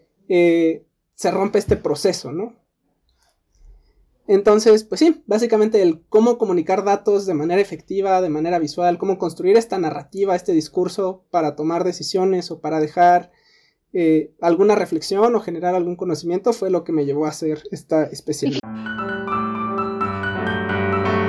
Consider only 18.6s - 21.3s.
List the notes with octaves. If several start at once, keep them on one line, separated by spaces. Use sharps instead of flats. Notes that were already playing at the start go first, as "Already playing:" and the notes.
A2
F#6
G3 E6
F#6
D6
A2 E6
D6
G3
E6
G2 E6
F#6
F#3 A3
G6
G2 F#6
E6
F#3 A3 C#6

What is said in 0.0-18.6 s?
eh, se rompe este proceso, ¿no? Entonces, pues sí, básicamente el cómo comunicar datos de manera efectiva, de manera visual, cómo construir esta narrativa, este discurso para tomar decisiones o para dejar eh, alguna reflexión o generar algún conocimiento fue lo que me llevó a hacer esta especialidad.